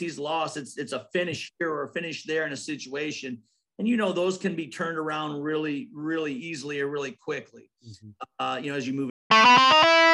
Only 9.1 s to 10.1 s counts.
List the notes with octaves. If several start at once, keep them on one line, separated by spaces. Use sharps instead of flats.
A3
B3
C4
D#4
E4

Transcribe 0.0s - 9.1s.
he's lost. It's it's a finish here or a finish there in a situation, and you know those can be turned around really really easily or really quickly. Uh, you know, as you move